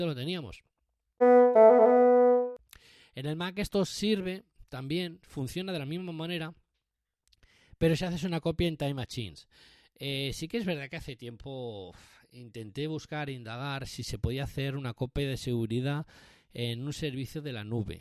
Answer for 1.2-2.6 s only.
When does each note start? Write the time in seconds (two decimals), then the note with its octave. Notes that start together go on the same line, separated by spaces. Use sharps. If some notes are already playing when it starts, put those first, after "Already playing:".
Already playing: B3
1.55 A3
1.70 B3
1.79 A3
1.86 B3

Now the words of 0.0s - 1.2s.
lo teníamos.